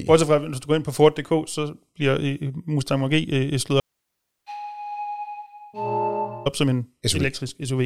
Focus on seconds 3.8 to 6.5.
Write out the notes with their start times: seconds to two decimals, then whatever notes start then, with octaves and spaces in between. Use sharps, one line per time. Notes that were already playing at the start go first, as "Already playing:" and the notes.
4.47 G#5
5.75 A#2 G#3 A5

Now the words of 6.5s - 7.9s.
op som en SUV. elektrisk SUV.